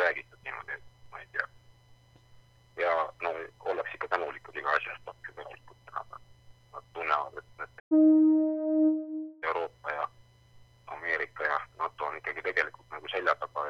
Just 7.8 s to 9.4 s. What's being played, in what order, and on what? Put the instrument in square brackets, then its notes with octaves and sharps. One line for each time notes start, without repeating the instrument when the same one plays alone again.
[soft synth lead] D#4